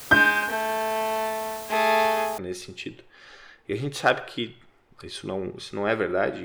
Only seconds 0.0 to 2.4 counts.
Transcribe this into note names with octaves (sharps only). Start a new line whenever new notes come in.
G#3 G6
A3
A3 G#4